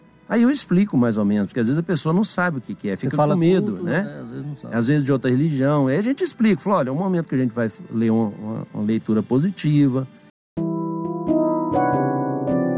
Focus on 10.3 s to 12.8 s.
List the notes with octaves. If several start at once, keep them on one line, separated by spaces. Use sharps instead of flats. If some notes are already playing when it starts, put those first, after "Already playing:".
E3 G3 E4
F4
B3 D#4 E4
C3 D4 B4 C#5 F#5
C#3 C4 G4
F3 C4 D5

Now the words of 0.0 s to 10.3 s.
Aí eu explico mais ou menos, porque às vezes a pessoa não sabe o que, que é, fica com medo, tudo, né? né? Às, vezes não sabe. às vezes de outra religião. Aí a gente explica, fala, olha, é um momento que a gente vai ler uma, uma, uma leitura positiva,